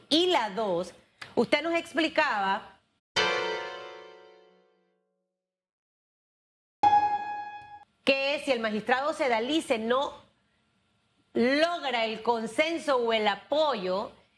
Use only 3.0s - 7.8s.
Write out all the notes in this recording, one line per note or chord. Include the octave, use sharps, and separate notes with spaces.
F#3 F4 A4 B4 C5 D5
G#5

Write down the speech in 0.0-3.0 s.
Y la dos, usted nos explicaba